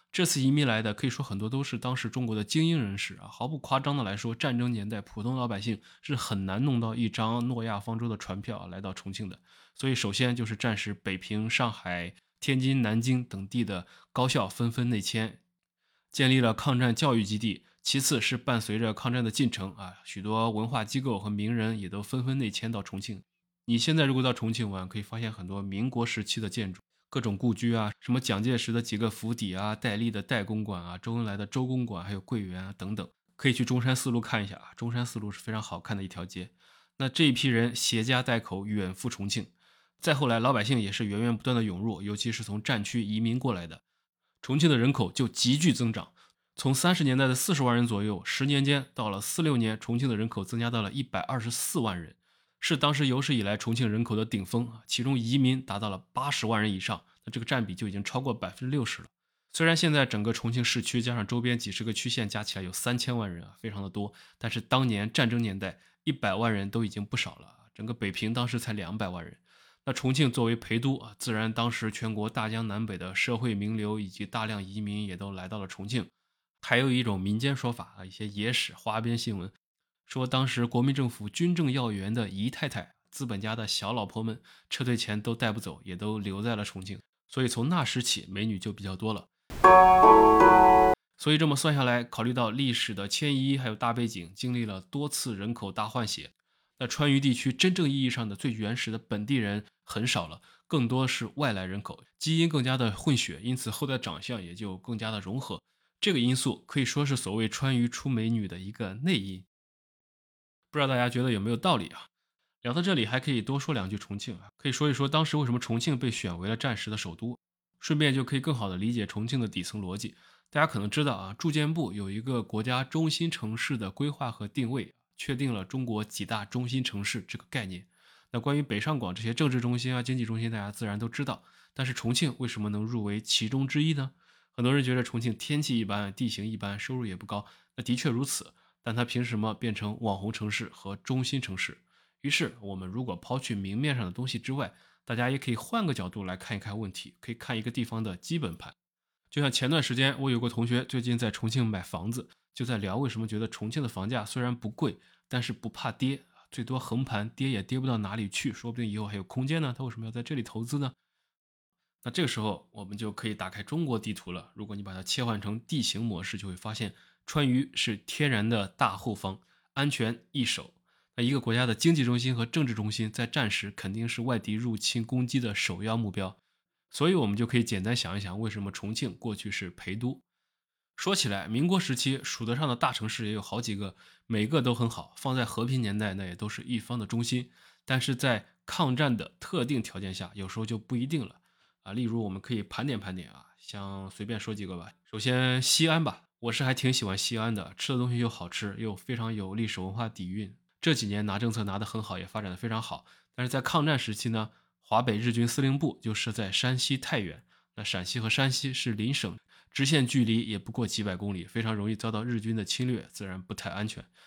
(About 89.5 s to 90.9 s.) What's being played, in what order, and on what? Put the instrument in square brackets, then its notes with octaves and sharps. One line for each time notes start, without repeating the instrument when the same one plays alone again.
[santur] F#3 C#5
A3 E4
F#3 B4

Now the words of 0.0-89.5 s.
这次移民来的可以说很多都是当时中国的精英人士啊，毫不夸张的来说，战争年代普通老百姓是很难弄到一张诺亚方舟的船票来到重庆的。所以，首先就是战时北平、上海、天津、南京等地的高校纷纷内迁，建立了抗战教育基地。其次是伴随着抗战的进程啊，许多文化机构和名人也都纷纷内迁到重庆。你现在如果到重庆玩，可以发现很多民国时期的建筑。各种故居啊，什么蒋介石的几个府邸啊，戴笠的戴公馆啊，周恩来的周公馆，还有桂园啊等等，可以去中山四路看一下啊。中山四路是非常好看的一条街。那这一批人携家带口远赴重庆，再后来老百姓也是源源不断的涌入，尤其是从战区移民过来的，重庆的人口就急剧增长，从三十年代的四十万人左右，十年间到了四六年，重庆的人口增加到了一百二十四万人。是当时有史以来重庆人口的顶峰啊，其中移民达到了八十万人以上，那这个占比就已经超过百分之六十了。虽然现在整个重庆市区加上周边几十个区县加起来有三千万人啊，非常的多，但是当年战争年代一百万人都已经不少了。整个北平当时才两百万人，那重庆作为陪都啊，自然当时全国大江南北的社会名流以及大量移民也都来到了重庆。还有一种民间说法啊，一些野史花边新闻。说当时国民政府军政要员的姨太太、资本家的小老婆们撤退前都带不走，也都留在了重庆，所以从那时起美女就比较多了。